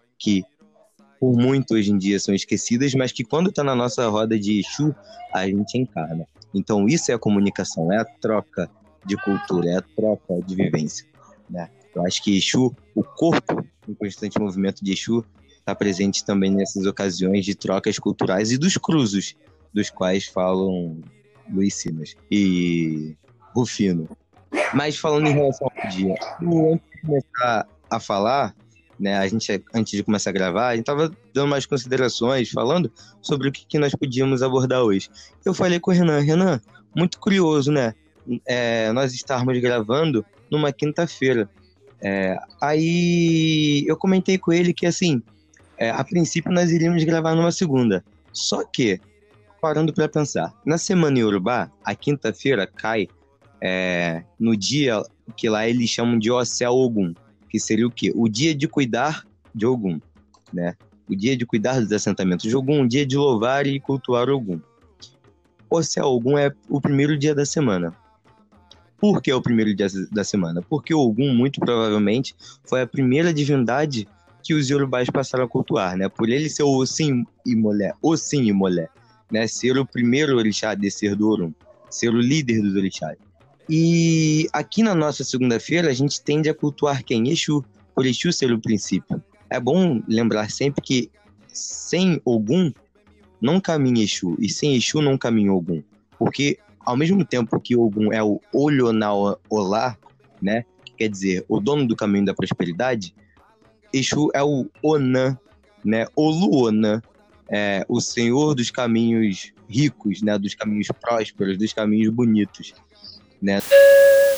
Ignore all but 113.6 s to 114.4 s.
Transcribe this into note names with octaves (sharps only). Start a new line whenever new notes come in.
C#5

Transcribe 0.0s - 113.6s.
que por muito hoje em dia são esquecidas, mas que quando está na nossa roda de Exu, a gente encarna. Então isso é a comunicação, é a troca de cultura, é a troca de vivência. Né? Eu acho que Exu, o corpo em constante movimento de Exu, está presente também nessas ocasiões de trocas culturais e dos cruzos, dos quais falam Luiz Simas e Rufino. Mas falando em relação ao dia, antes de começar a falar, né, a gente, antes de começar a gravar, a gente estava dando mais considerações, falando sobre o que, que, nós podíamos abordar hoje. Eu falei com o Renan, Renan, muito curioso, né? É, nós estarmos gravando numa quinta-feira. É, aí eu comentei com ele que, assim, é, a princípio nós iríamos gravar numa segunda. Só que, parando para pensar, na semana em Urubá, a quinta-feira cai é, no dia que lá eles chamam de Ocel Ogum que seria o quê? O dia de cuidar de Ogum, né? O dia de cuidar dos assentamentos de Ogum, o dia de louvar e cultuar Ogum. O céu Ogum é o primeiro dia da semana. Por que o primeiro dia da semana? Porque Ogum, muito provavelmente, foi a primeira divindade que os Yorubais passaram a cultuar, né? Por ele ser o Sim e Molé, o Sim e Molé, né? Ser o primeiro orixá a descer do Orum, ser o líder dos orixás. E aqui na nossa segunda-feira a gente tende a cultuar quem? Exu, por Exu ser o princípio. É bom lembrar sempre que sem Ogum não caminha Exu, e sem Exu não caminha Ogum. Porque ao mesmo tempo que Ogum é o olho na olá, né? Quer dizer, o dono do caminho da prosperidade, Exu é o Onan, né? O Luonan, é, o senhor dos caminhos ricos, né? Dos caminhos prósperos, dos caminhos bonitos né,